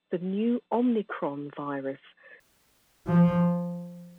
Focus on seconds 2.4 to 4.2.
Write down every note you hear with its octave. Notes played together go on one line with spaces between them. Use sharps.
F3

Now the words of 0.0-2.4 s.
the new Omicron virus